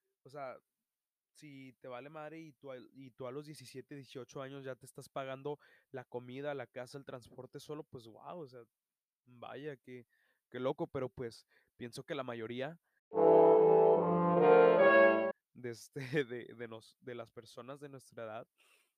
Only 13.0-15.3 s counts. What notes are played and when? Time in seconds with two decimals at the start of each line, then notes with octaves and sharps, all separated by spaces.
13.14 G2 E3 G3 A4
13.55 E2 E3 G3
13.96 G2 F3
14.37 D2 D3 F3 A#4
14.77 A2 G3 C#5